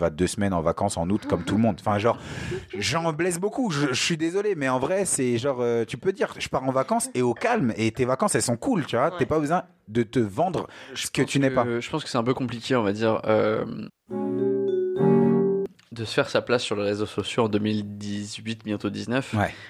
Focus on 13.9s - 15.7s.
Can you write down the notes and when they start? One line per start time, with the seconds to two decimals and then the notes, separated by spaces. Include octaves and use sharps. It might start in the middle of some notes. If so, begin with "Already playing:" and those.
14.10 B2 G#3 C#4 F#4
14.39 G4
14.68 F#4
14.96 D3 F#3 A#3 C#4 G4